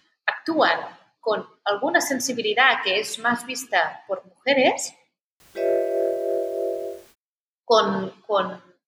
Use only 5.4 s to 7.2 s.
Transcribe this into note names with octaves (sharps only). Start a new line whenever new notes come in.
F4 G4 B4 C#5 D#5 E5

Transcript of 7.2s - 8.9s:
con, con